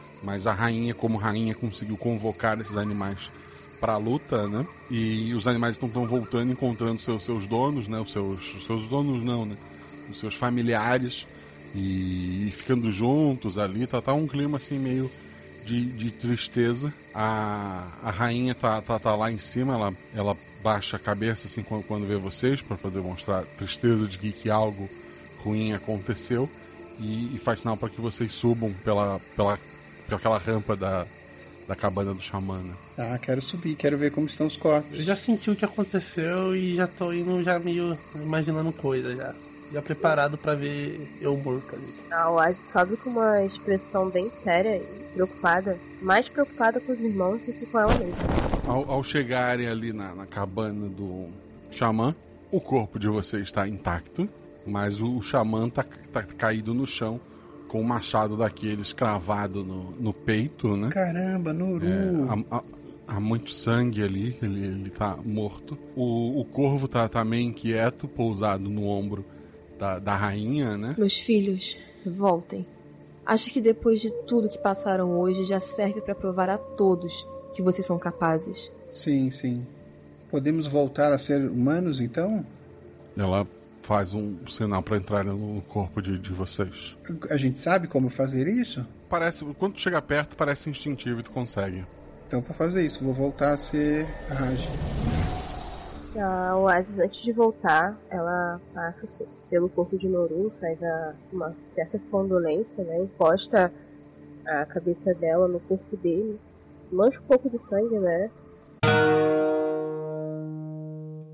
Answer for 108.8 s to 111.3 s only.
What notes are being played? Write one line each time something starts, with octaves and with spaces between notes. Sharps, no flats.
D#3 F#4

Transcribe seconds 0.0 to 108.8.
Mas a rainha, como rainha, conseguiu convocar esses animais para a luta, né? E os animais estão tão voltando, encontrando seus, seus donos, né? Os seus, os seus donos não, né? os seus familiares e, e ficando juntos ali. Tá, tá um clima assim meio de, de tristeza. A, a rainha tá, tá, tá lá em cima, ela, ela baixa a cabeça assim quando, quando vê vocês para poder mostrar tristeza de que, que algo ruim aconteceu e, e faz sinal para que vocês subam pela, pela, pela aquela rampa da, da cabana do xamã. né? Ah, quero subir, quero ver como estão os corpos. Eu já senti o que aconteceu e já tô indo já meio imaginando coisa já. Já preparado pra ver eu morto ali. A Oasis sobe com uma expressão bem séria e preocupada. Mais preocupada com os irmãos do que com ela mesma. Ao, ao chegarem ali na, na cabana do xamã, o corpo de vocês está intacto, mas o, o xamã tá, tá caído no chão com o machado daqueles cravado no, no peito, né? Caramba, Nuru. É, há, há- há muito sangue ali, ele, ele tá morto. O, o corvo tá, tá meio inquieto, pousado no ombro da, da rainha, né? Meus filhos, voltem. Acho que depois de tudo que passaram hoje já serve para provar a todos que vocês são capazes. Sim, sim. Podemos voltar a ser humanos então? Ela faz um sinal para entrar no corpo de, de vocês. A gente sabe como fazer isso? Parece, quando tu chega perto, parece instintivo e tu consegue. Então vou fazer isso, vou voltar a ser Raj. A Oasis, antes de voltar, ela passa assim, pelo corpo de Noru, faz a, uma certa condolência, né? Encosta a cabeça dela no corpo dele, se mancha um pouco de sangue, né?